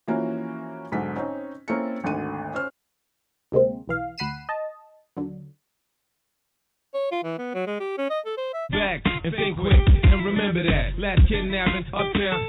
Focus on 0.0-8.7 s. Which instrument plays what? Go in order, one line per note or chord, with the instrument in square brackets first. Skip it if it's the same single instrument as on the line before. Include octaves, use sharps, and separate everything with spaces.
[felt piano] E3 F3 A#3 C#4 F#4
B1 G#2 D3 B6
C4 C#4 D#4
A#3 C4 C#4 E4 A4 C#7
G#1 D2 D3 F#6 D#7
C#4 C5 F6
[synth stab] D2 C3 G#3 A#3 C4
B1 E3 F5
D2 F#5 B5 C7 D#7 E7
D#5 A5
D#2 D3 F#3
[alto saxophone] C#5
F4
E3
B3
F#3
G#3
G4
C#4
D#5
A4
C5
E5